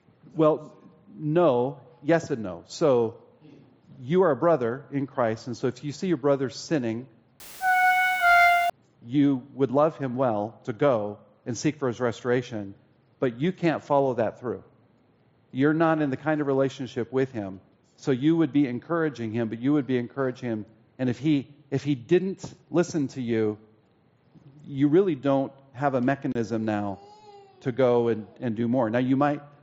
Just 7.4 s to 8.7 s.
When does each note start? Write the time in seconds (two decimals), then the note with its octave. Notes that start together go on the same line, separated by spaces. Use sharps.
7.63 F#5
8.22 F5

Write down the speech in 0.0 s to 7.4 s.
Well, no, yes and no. So you are a brother in Christ, and so if you see your brother sinning,